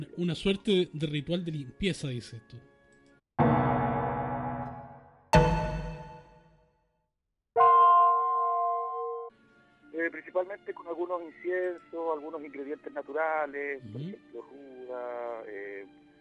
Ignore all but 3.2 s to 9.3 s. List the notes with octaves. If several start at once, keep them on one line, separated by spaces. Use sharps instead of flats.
F#1 B1 E2 A#3 B3
G1 E3 D#5 A5
A#4 F5 F#5 C6